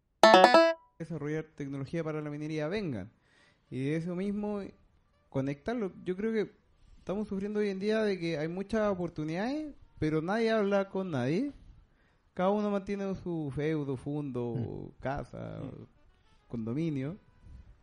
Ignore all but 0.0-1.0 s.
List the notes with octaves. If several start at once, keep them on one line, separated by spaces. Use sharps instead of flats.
A3
F#3
B3
E4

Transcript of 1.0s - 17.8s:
desarrollar tecnología para la minería vengan. Y de eso mismo conectarlo. Yo creo que estamos sufriendo hoy en día de que hay muchas oportunidades, pero nadie habla con nadie. Cada uno mantiene su feudo, fondo, casa, condominio,